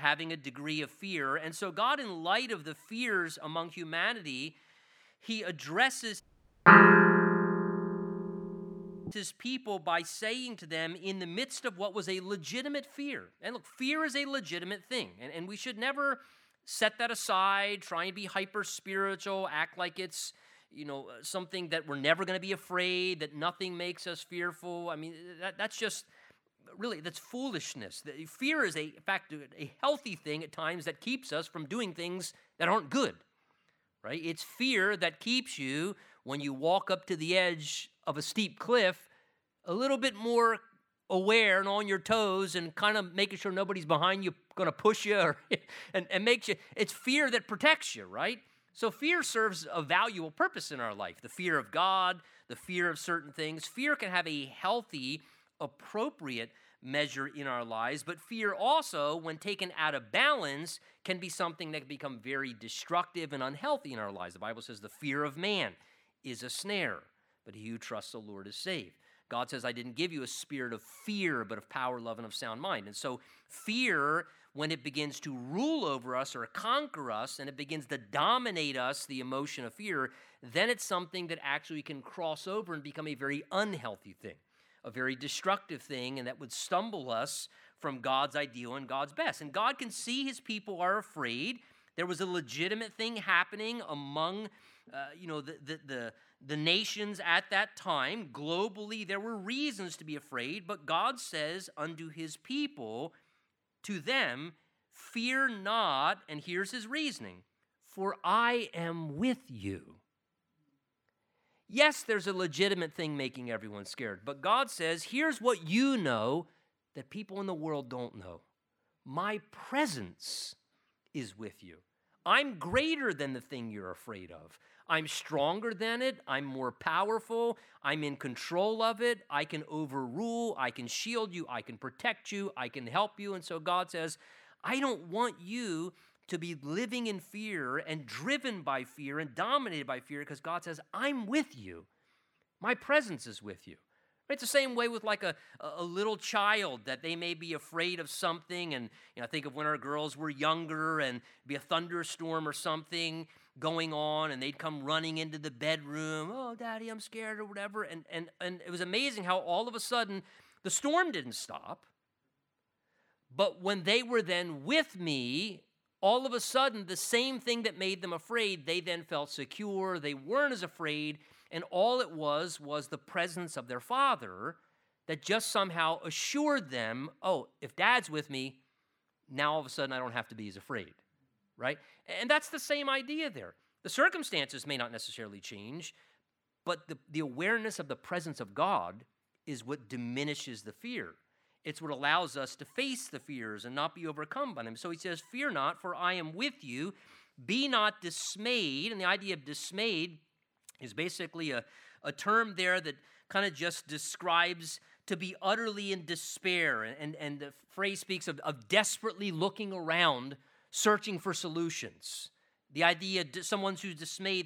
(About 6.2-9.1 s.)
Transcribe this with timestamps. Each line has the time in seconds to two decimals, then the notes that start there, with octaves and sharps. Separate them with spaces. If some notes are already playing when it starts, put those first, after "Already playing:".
6.66 F3 G3 G#3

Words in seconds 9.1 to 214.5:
his people by saying to them in the midst of what was a legitimate fear. And look, fear is a legitimate thing. And, and we should never set that aside, try and be hyper spiritual, act like it's you know uh, something that we're never going to be afraid that nothing makes us fearful i mean uh, that, that's just really that's foolishness. Fear is a in fact a healthy thing at times that keeps us from doing things that aren't good. Right? It's fear that keeps you when you walk up to the edge of a steep cliff a little bit more aware and on your toes and kind of making sure nobody's behind you going to push you or, and, and makes you it's fear that protects you right so fear serves a valuable purpose in our life the fear of god the fear of certain things fear can have a healthy appropriate measure in our lives, but fear also, when taken out of balance, can be something that can become very destructive and unhealthy in our lives. The Bible says the fear of man is a snare, but he who trusts the Lord is saved. God says, I didn't give you a spirit of fear, but of power, love, and of sound mind. And so, fear, when it begins to rule over us or conquer us and it begins to dominate us, the emotion of fear, then it's something that actually can cross over and become a very unhealthy thing a very destructive thing and that would stumble us from God's ideal and God's best. And God can see his people are afraid. There was a legitimate thing happening among uh, you know the, the, the, the nations at that time. Globally, there were reasons to be afraid, but God says unto his people, to them, fear not, and here's his reasoning, for I am with you. Yes, there's a legitimate thing making everyone scared, but God says, here's what you know that people in the world don't know my presence is with you. I'm greater than the thing you're afraid of. I'm stronger than it. I'm more powerful. I'm in control of it. I can overrule. I can shield you. I can protect you. I can help you. And so God says, I don't want you to be living in fear and driven by fear and dominated by fear because God says, I'm with you. My presence is with you. It's the same way with like a, a little child that they may be afraid of something. And you know, I think of when our girls were younger and be a thunderstorm or something going on, and they'd come running into the bedroom. Oh, daddy, I'm scared or whatever. And and and it was amazing how all of a sudden the storm didn't stop. But when they were then with me all of a sudden, the same thing that made them afraid, they then felt secure. They weren't as afraid. And all it was was the presence of their father that just somehow assured them oh, if dad's with me, now all of a sudden I don't have to be as afraid, right? And that's the same idea there. The circumstances may not necessarily change, but the, the awareness of the presence of God is what diminishes the fear. It's what allows us to face the fears and not be overcome by them. So he says, Fear not, for I am with you. Be not dismayed. And the idea of dismayed is basically a, a term there that kind of just describes to be utterly in despair. And, and the phrase speaks of, of desperately looking around, searching for solutions. The idea, someone who's dismayed,